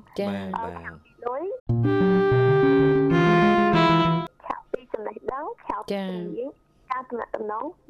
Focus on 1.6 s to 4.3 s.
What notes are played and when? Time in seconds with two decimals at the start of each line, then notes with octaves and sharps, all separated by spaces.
1.69 A#2
1.84 D4 G4
2.00 F#3
2.16 D4
2.31 B2
2.48 D3
2.63 C#4
2.79 D3
2.95 C#4
3.10 E3 F4
3.26 G#3
3.42 G#3
3.58 G#3
3.73 E3 E4
3.89 E3
4.05 E3